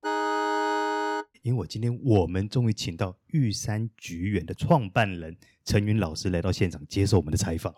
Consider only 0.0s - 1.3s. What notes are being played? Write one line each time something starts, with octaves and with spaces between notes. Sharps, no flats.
D#4 G#4 F#6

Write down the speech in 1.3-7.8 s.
因为我今天我们终于请到玉山菊园的创办人陈云老师来到现场接受我们的采访。